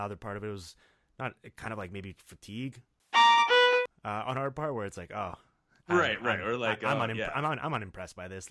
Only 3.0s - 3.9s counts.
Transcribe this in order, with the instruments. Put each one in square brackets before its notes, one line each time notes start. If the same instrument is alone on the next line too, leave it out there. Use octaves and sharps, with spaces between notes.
[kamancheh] A#5 D6
B4